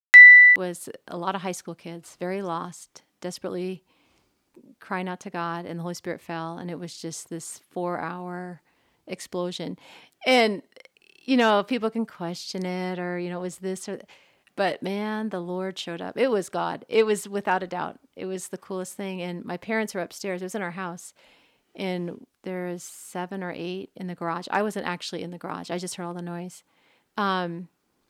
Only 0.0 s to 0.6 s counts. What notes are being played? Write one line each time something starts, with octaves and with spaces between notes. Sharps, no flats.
B6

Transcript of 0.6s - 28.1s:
was a lot of high school kids, very lost, desperately crying out to God, and the Holy Spirit fell, and it was just this four hour explosion. And you know, people can question it, or you know, was this or. But man, the Lord showed up. It was God. It was without a doubt. It was the coolest thing. And my parents were upstairs. It was in our house and there's seven or eight in the garage. I wasn't actually in the garage. I just heard all the noise. Um,